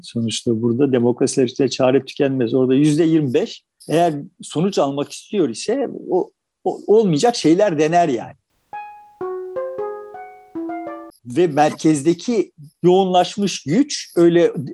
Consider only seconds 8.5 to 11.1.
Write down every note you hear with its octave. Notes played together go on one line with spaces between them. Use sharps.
G#5
F#4
C5
G#4
F#5
E4
F5
D5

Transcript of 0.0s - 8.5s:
Sonuçta burada demokrasiler işte çare tükenmez. Orada yüzde 25 eğer sonuç almak istiyor ise o, o olmayacak şeyler dener yani.